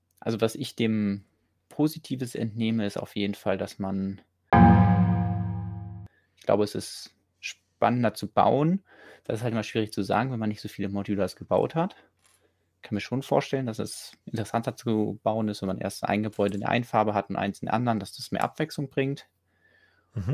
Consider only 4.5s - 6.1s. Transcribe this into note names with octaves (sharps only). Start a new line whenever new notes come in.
E2 G#2 B2 F3 F#3 A#3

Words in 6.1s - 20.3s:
ich glaube, es ist spannender zu bauen. Das ist halt immer schwierig zu sagen, wenn man nicht so viele Modulars gebaut hat kann mir schon vorstellen, dass es interessanter zu bauen ist, wenn man erst ein Gebäude in der einen Farbe hat und eins in der anderen, dass das mehr Abwechslung bringt. Mhm.